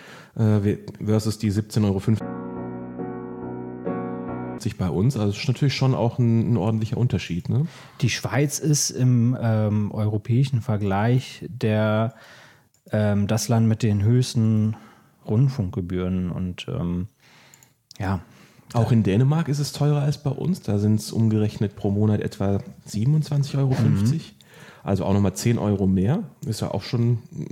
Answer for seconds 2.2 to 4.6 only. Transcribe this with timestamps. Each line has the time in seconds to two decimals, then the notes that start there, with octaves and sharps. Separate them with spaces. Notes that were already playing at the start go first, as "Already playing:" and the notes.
Already playing: B1 B2 F#3 A#3 C#4
2.56 B1
2.99 B2 F#3 A#3 C#4
3.42 B1
3.85 B2 F#3 A#3 C#4
4.28 B1